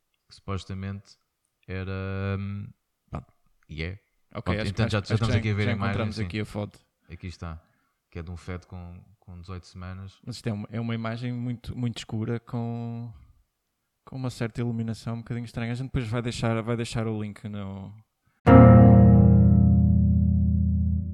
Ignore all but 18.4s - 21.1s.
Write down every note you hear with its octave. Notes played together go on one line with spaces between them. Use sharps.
E2 G2 A#2 A#3 C4